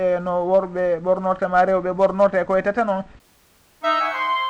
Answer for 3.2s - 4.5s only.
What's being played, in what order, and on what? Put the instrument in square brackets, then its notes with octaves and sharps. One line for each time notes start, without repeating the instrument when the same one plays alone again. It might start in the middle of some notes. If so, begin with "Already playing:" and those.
[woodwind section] D#4 [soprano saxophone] E5
[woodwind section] F#5 G#5 C#6
[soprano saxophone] C5 [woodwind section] C6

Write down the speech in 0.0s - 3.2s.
e no worɓe ɓornortama rewɓe ɓornorta e koyetata noon